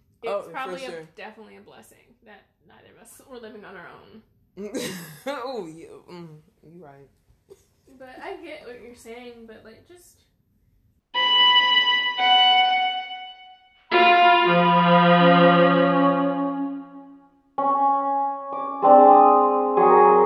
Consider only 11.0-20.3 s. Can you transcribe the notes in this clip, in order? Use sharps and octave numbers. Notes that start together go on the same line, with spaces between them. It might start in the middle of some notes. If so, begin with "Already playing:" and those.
B5
F#5
F4 B5
F3 B5
C#4
C#4
D6
G#3 C4 D4
D#6
F#3 G#4
A#4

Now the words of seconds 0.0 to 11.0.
It's Oh, probably sure. a, definitely a blessing that neither of us were living on our own. oh, yeah, mm, you're right. But I get what you're saying, but like just